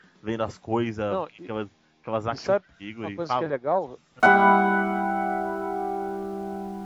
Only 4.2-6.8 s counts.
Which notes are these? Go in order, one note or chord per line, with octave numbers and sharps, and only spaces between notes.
G3 E4 E5 F#5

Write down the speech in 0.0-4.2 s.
vendo as coisas, Não, e- aquelas, aquelas e sabe figure. Uma coisa Fala. que é legal, Ah.